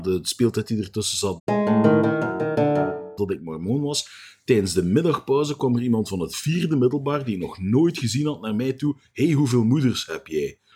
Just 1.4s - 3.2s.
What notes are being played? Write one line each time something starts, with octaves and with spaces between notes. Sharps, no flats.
G#3
A2
D#3
D#3
F#2
D#3
D3
F#2